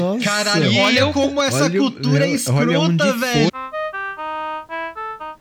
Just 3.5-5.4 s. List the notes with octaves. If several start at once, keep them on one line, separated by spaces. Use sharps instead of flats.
C4
D#5
G4
D#4
E4
A4
D#4